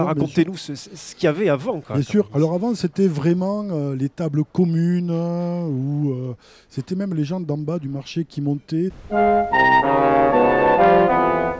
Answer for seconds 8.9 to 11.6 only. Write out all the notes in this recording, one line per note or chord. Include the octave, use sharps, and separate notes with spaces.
G#3 F5
C2 C3 G5 A#5
D#2 C#3
C#2 G#2 B2 B3 C#5 A5
F3 G3 F4
F2 E3 B3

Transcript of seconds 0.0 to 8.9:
Racontez-nous ce, ce- ce qu'il y avait avant. quoi. Bien sûr. Alors avant, c'était vraiment euh, les tables communes euh, où euh, c'était même les gens d'en bas du marché qui montaient.